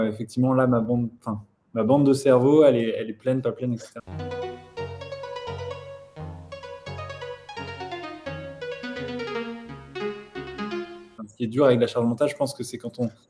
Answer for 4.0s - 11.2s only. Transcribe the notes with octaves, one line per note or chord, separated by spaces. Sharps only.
F#2 D#3
B3 B4
B3 B4
F#4 F#5
F#2 C#3 A#4 A#5
C#5 C#6
C#5 C#6
B4 B5
B4 B5
F#2 C#3 A#4 A#5
B4 B5
C#5 C#6
F2 D#3
C#5 C#6
B4 B5
F#2 C#3 C#5 C#6
D#5 D#6
C#5 C#6
B4 B5
G#5
F#2 C#3 A#4 A#5
A#4 A#5
F#4 F#5
F4 F5
D#4 D#5
F2 D#3 C#4 C#5
B4
C#5
B3 B4
F2 C#3 B3 B4
B3 B4
A#4
G#4
A#3 A#4
C#2 C#3
F#4
G#3 G#4
C#2 C#3 F#4
F#4
G#3 G#4
F4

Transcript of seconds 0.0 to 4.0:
effectivement, là, ma bande, ma bande de cerveau, elle est, elle est pleine, pas pleine, etc.